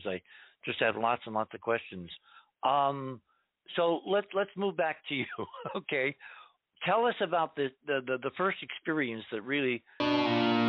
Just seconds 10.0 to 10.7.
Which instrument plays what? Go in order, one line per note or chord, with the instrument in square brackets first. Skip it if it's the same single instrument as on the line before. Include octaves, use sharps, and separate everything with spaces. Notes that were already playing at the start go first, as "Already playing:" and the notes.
Already playing: [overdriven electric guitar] B2 [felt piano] D4
[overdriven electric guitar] A#2